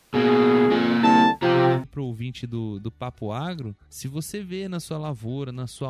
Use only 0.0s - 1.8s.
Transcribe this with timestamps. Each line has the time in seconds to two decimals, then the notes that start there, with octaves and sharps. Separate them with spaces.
0.14 B2 A#3 G#4
0.70 F2 A#3 G#5
1.02 C2 D3 A5
1.42 C3 F3 G4 A#5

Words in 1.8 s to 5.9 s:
pro ouvinte do, do Papo Agro. Se você vê na sua lavoura, na sua